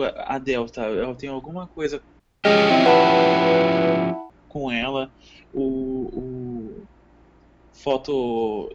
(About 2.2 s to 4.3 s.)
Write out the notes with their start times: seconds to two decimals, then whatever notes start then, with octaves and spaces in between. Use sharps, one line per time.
2.45 F3 G#3 C#4 G4 D#5 F6
2.70 C4 E4
2.86 B4 F#5 A5 B5